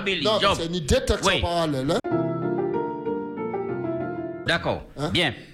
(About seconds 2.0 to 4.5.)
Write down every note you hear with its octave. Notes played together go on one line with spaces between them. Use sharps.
F4
C3 E3 A#3 E4
D3 G3 A#3 F4
G4
D3 A3 A#4
D3 G3 A#3 A#4
A#2 F3 A#3 A4
G4
C3 G3 A#3 F4
E4
D3 F3 A#3 F4
E4